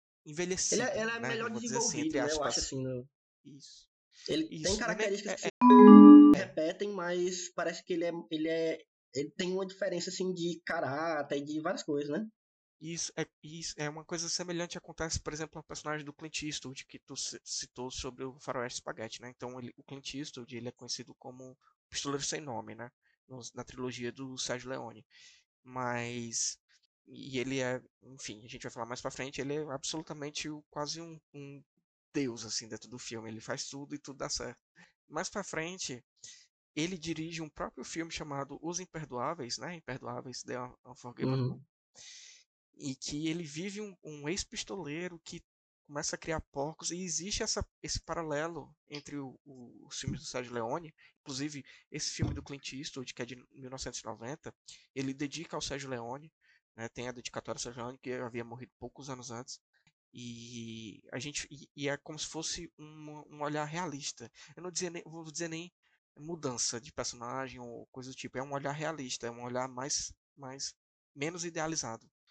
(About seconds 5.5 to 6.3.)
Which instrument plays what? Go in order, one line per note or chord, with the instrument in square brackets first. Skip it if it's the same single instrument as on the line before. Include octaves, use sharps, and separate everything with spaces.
[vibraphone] B3
G#4
G#3
D4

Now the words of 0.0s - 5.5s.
envelhecido. Ele é, é né? melhor assim, desenvolvido, assim, né? Eu acho assim. No... Isso. Ele isso. tem características é, que se é.